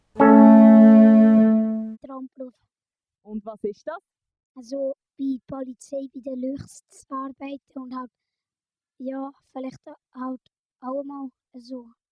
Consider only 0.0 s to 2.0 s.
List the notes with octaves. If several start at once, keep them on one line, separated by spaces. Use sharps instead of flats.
A3 C#4 A4